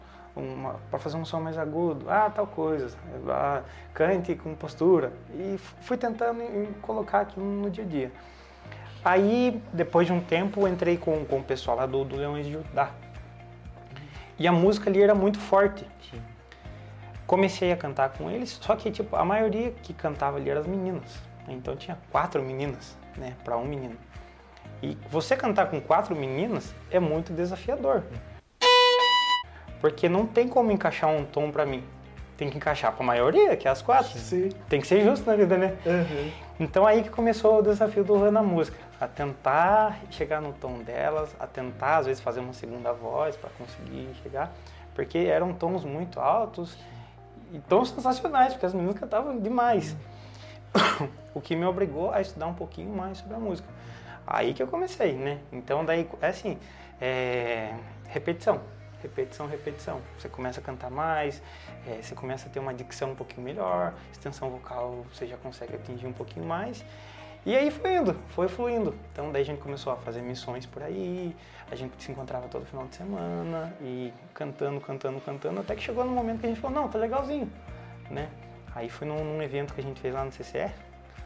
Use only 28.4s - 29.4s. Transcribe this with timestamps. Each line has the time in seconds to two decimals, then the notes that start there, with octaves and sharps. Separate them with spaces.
28.61 B4
29.01 B5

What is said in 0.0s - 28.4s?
um para fazer um som mais agudo. Ah, tal coisa. Ah, cante com postura. E fui tentando colocar aquilo no dia a dia. Aí, depois de um tempo, entrei com, com o pessoal lá do, do Leões de Judá. E a música ali era muito forte. Sim. Comecei a cantar com eles, só que tipo, a maioria que cantava ali eram as meninas. Então tinha quatro meninas, né, para um menino. E você cantar com quatro meninas é muito desafiador,